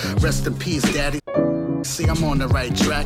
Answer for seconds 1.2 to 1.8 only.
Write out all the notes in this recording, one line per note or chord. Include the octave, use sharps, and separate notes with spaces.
C#5
E2 C#3 E3 D5
C#3 E3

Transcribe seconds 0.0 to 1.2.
Rest in peace, daddy.